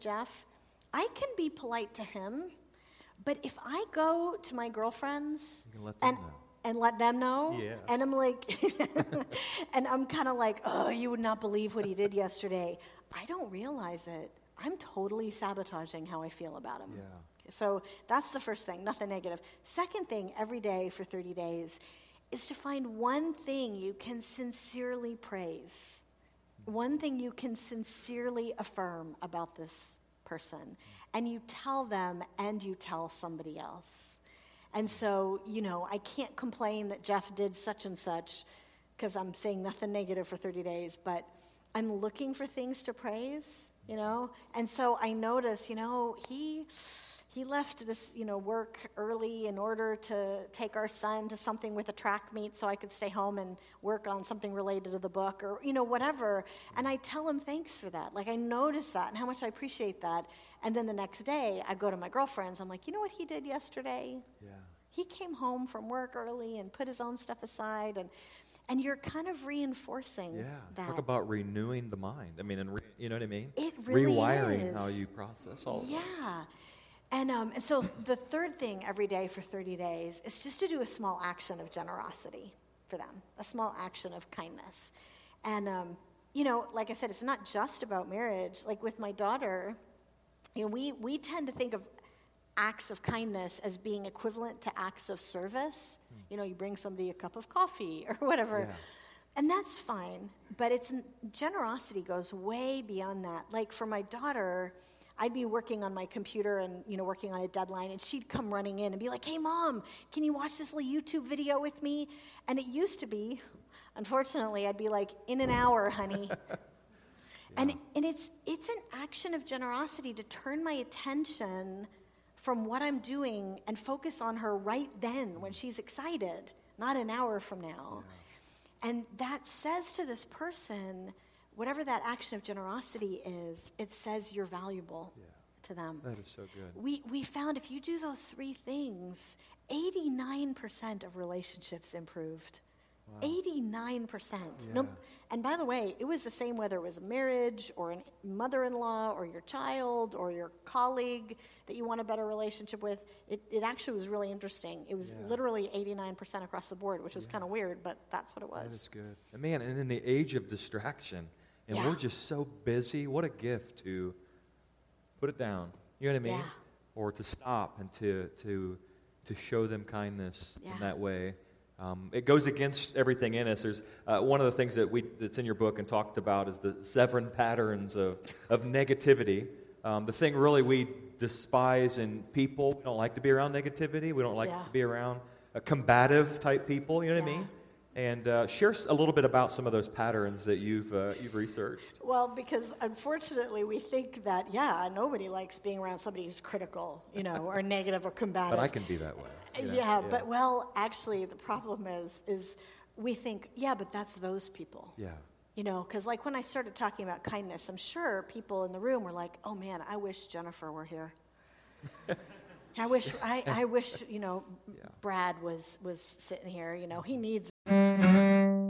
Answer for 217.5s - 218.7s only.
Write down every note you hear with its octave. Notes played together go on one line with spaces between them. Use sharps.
G3
G3